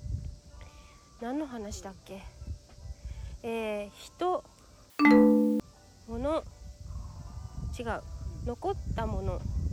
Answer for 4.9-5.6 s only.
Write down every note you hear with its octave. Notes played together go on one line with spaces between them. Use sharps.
D4
A3
B4